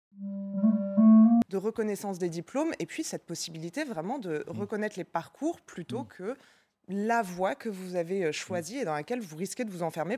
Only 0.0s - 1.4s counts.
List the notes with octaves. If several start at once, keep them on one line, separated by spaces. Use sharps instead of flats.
G3
G3
A3
G3
A3
A#3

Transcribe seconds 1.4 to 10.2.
de reconnaissance des diplômes, et puis cette possibilité vraiment de reconnaître les parcours plutôt que la voie que vous avez euh, choisie et dans laquelle vous risquez de vous enfermer